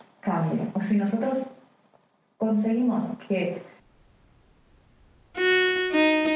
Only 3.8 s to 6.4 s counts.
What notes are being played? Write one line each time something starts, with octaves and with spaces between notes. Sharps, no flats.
F#4
D#4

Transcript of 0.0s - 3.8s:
cambie. O si nosotros conseguimos que